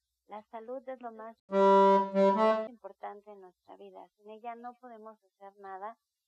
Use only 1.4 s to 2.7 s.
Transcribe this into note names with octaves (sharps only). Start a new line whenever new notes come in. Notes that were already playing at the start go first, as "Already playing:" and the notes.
G3
G3
A3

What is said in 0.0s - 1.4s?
la salud es lo más